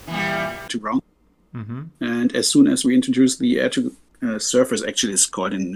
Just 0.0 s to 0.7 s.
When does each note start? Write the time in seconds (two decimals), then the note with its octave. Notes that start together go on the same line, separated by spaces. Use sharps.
0.07 E3
0.11 A#2
0.14 G3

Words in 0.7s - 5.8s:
to ground. And as soon as we introduce the air to uh, surface, actually it's called in,